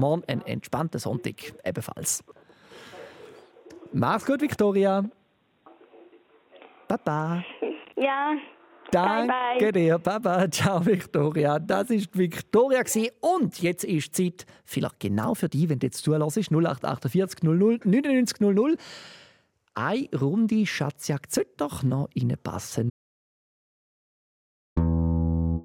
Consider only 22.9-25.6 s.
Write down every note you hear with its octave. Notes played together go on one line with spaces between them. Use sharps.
E2